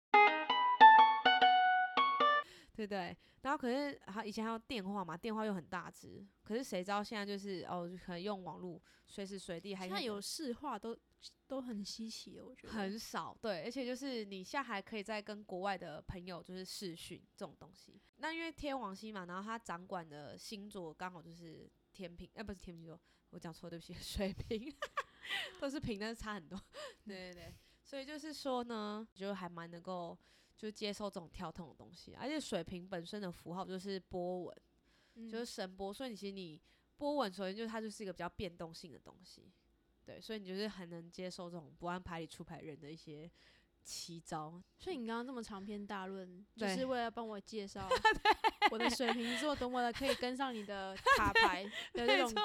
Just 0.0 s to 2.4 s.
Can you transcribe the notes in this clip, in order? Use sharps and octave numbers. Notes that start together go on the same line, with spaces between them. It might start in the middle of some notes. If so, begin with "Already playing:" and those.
G#4
D#4
B5
A5
C#6
F#5
F#5
C#6
D5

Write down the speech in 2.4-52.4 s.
对不对？然后可是还以前还有电话嘛，电话又很大只，可是谁知道现在就是哦，可能用网络随时随地还可以现在有市话都都很稀奇，我觉得。很少，对，而且就是你现在还可以再跟国外的朋友就是视讯这种东西。那因为天王星嘛，然后他掌管的星座刚好就是天平，呃，不是天平座，我讲错，对不起， 水瓶，都是平，但是差很多。对对对，所以就是说呢，就还蛮能够就接受这种跳痛的东西，而且水平本身的符号就是波纹，嗯就是神波，所以你其实你波纹首先就是它就是一个比较变动性的东西，对，所以你就是很能接受这种不按牌理出牌人的一些奇招。所以你刚刚这么长篇大论，就是为了帮我介绍我的水瓶座多么的可以跟上你的卡牌的这种。